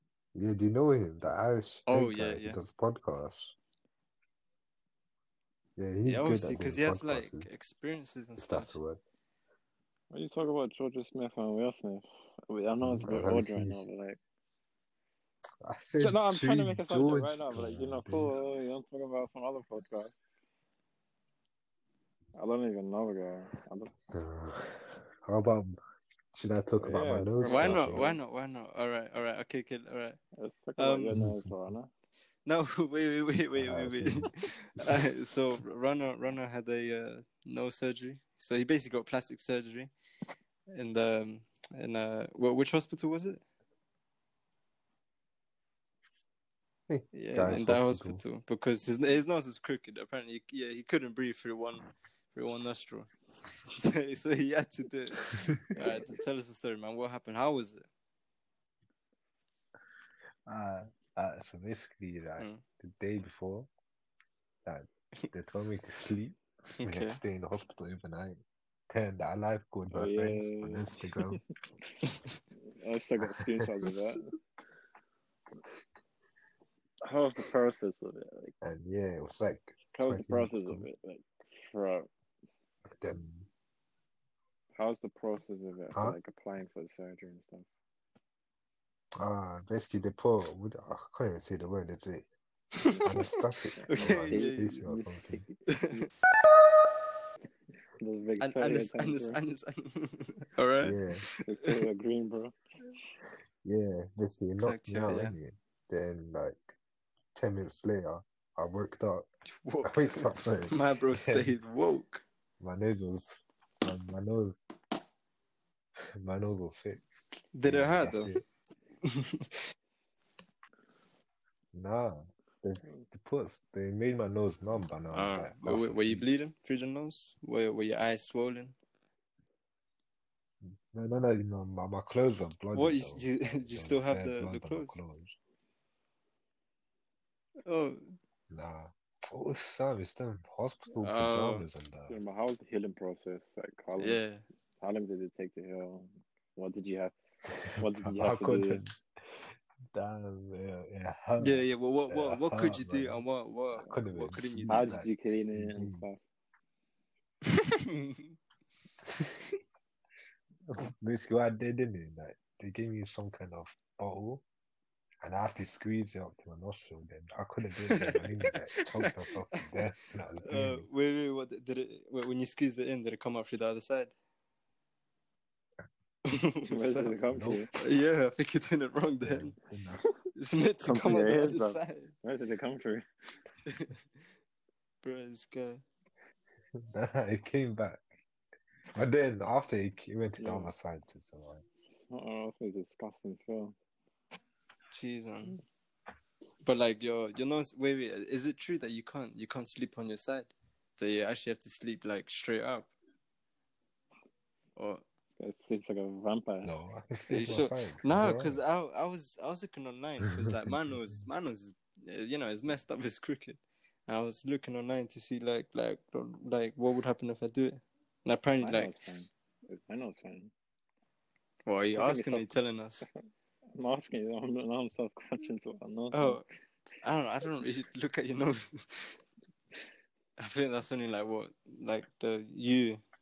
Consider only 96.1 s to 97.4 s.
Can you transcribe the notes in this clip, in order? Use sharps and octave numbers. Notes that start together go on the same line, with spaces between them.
F#5
A5
D#5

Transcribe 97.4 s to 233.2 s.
Those big and, fatty and, it's, and, attempts, it's, bro. and it's, all right. Yeah, They put it green, bro. yeah, basically it knocked me Exactly, out yeah. anyway. Then like ten minutes later I woke up. I Woke. waked up sorry. My bro stayed woke. My nose was my, my nose my nose was fixed. Did it hurt though? it. Nah. They, they put they made my nose numb I was Uh, like, were, were- were you bleeding through your nose? Were, were your eyes swollen? No, no, no, know, my, my clothes are bloody. What, you, though. you, you still have the, the clothes? Clothes. Oh, Nah. Oh, Sam, it's them hospital Oh. pajamas and Yeah, that. but how was the healing process? Like, how long, yeah. how long did it take to heal? What did you have? What did you have to do? couldn't. Damn, yeah, yeah. hurt. Yeah, yeah. Well, what, Yeah, what, what could you do man. and what, what, couldn't what couldn't you sleep. How do? did you clean it and Mm. stuff? Basically, what I did, didn't it? Like, they gave me some kind of bottle, and I have to squeeze it up to my nostril. Then I couldn't do it. Then I nearly like choked myself to death. And I was uh, wait, wait. What did it? wait, When you squeezed it in, did it come out through the other side? Where did it come Nope. from? yeah, I think you're doing it wrong. Yeah, Then then I- it's meant to Come come from the your other bro. side, Where did it come through? bro. This guy. Then it came back. But then after it, it went to the Yeah. other side too, so like, Oh, that's a disgusting film. Jeez, man. But like your your nose. Wait, wait. Is it true that you can't you can't sleep on your side? That you actually have to sleep like straight up? Or It seems like a vampire. no, I can sleep on sure? side. no? Because alright. I I was I was looking online because like my nose my nose is uh, you know it's messed up. It's crooked. And I was looking online to see like like like what would happen if I do it. And apparently My like nose fine. My nose fine. what are you asking? Or yourself. you telling us? I'm asking you. I'm, now I'm self-conscious about my nose. Oh, I don't know. I don't really look at your nose. I think that's only like what, like the you,